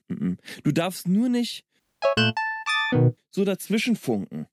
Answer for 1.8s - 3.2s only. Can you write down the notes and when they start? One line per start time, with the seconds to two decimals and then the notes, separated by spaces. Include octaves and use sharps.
2.02 C#5 E5 G#5
2.17 A#2 A3 F4 F#6 G6 E7
2.37 A5
2.66 A5 D6 D#6 A6
2.92 B2 D#3 B3